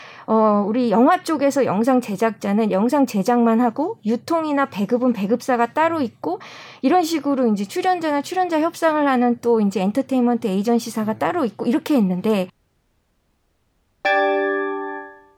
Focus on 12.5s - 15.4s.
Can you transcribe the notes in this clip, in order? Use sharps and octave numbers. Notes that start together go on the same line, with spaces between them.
D4 G4 A5 D6 G#6 A6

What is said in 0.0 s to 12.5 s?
어, 우리 영화 쪽에서 영상 제작자는 영상 제작만 하고 유통이나 배급은 배급사가 따로 있고 이런 식으로 이제 출연자나 출연자 협상을 하는 또 이제 엔터테인먼트 에이전시사가 따로 있고 이렇게 했는데